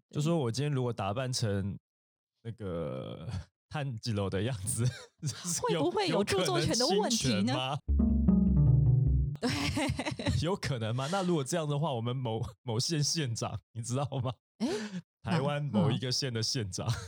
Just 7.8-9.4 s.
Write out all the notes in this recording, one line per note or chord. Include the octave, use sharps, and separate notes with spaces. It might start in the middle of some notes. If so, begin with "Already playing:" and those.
C#2
G#3 A#3
C#2
C2 F#3 G#3
C2
D3
B2
B2
C2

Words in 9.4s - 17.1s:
对，有可能吗？那如果这样的话，我们某某县县长，你知道吗？哎，台湾某一个县的县长，